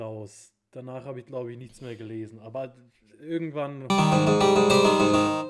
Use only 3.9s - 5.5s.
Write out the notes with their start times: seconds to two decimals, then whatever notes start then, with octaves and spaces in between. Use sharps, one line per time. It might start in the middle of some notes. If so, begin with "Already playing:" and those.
Already playing: G3 D5
3.98 D#3
4.12 G#2
4.27 G#2
4.41 G3
4.56 G#2
4.70 G3 C5
4.85 D#3
5.00 G#2
5.14 D#3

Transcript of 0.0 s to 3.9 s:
raus. Danach habe ich, glaube ich, nichts mehr gelesen. Aber irgendwann